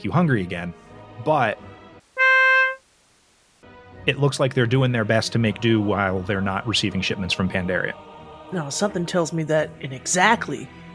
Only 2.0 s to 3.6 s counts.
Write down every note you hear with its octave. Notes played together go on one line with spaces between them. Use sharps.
C5